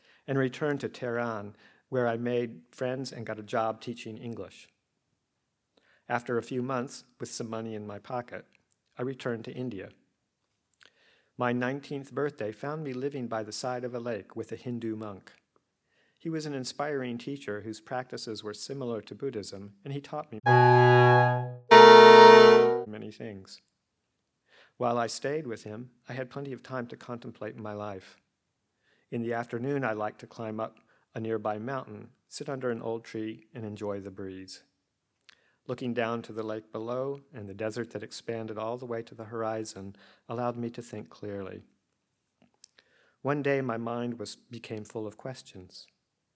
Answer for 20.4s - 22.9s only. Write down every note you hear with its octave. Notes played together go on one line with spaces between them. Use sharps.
B2 G#5
B2 A3 A#4 A#5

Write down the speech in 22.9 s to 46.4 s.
many things. While I stayed with him, I had plenty of time to contemplate my life. In the afternoon, I liked to climb up a nearby mountain, sit under an old tree, and enjoy the breeze. Looking down to the lake below and the desert that expanded all the way to the horizon allowed me to think clearly. One day my mind was, became full of questions.